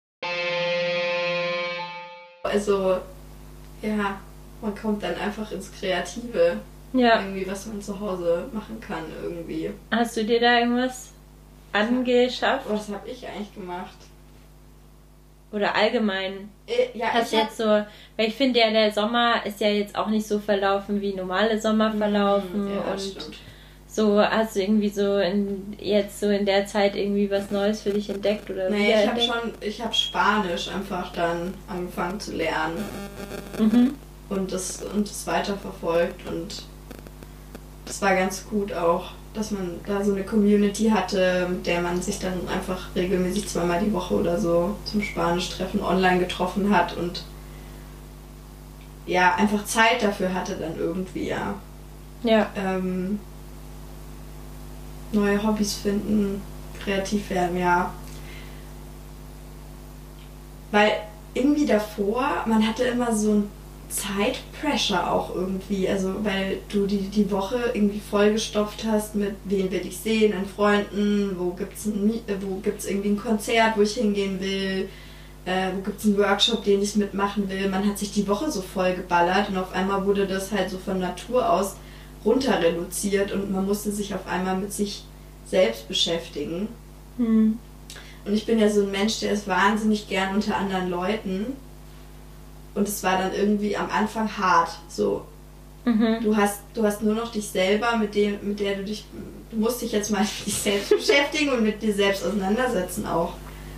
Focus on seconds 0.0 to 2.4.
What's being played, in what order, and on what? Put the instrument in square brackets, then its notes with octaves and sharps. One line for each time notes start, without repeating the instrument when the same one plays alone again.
[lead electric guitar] C5 A5